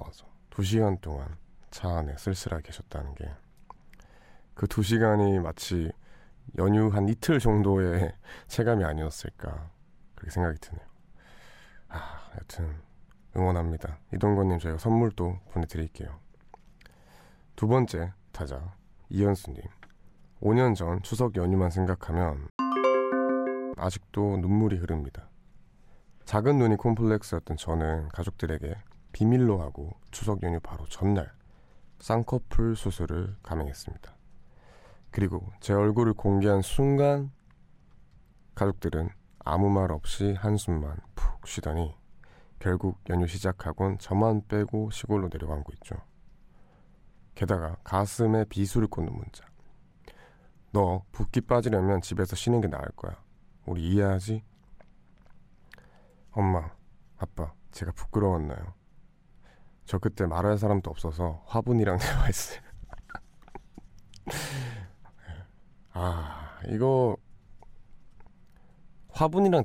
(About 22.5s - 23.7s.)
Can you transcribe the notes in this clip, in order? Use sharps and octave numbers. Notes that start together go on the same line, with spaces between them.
C4 C6
G4 D6
C5 C6
G4
C4
C4
G4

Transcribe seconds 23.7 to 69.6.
아직도 눈물이 흐릅니다. 작은 눈이 콤플렉스였던 저는 가족들에게 비밀로 하고 추석 연휴 바로 전날 쌍꺼풀 수술을 감행했습니다. 그리고 제 얼굴을 공개한 순간 가족들은 아무 말 없이 한숨만 푹 쉬더니 결국 연휴 시작하곤 저만 빼고 시골로 내려간 거 있죠. 게다가 가슴에 비수를 꽂는 문자. 너 붓기 빠지려면 집에서 쉬는 게 나을 거야. 우리 이해하지? 엄마, 아빠, 제가 부끄러웠나요? 저 그때 말할 사람도 없어서 화분이랑 대화했어요. 아, 이거 화분이랑